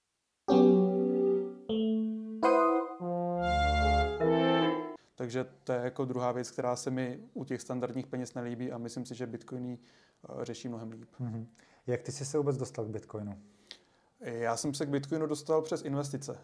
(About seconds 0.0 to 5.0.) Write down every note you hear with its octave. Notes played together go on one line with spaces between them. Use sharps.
F#3 B3 C#4 G4
A3
E4 B4 C5 F#5 C6 D#6
F3
D2 F5
G#4
E3 C4 A4 A#4 E5
D#4 F4 F#5